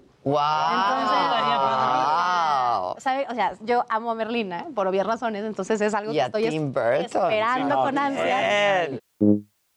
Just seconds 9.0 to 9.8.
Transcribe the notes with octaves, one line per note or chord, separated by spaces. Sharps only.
G#2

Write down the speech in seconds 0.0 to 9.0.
¡Wow! ¿Sabe? O sea, yo amo a Merlina, ¿eh? por obvias razones, entonces es algo Y que a estoy es- Tim esperando con bien,